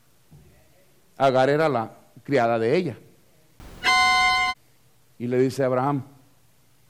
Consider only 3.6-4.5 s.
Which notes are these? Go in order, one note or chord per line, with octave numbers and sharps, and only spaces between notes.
F#5 C6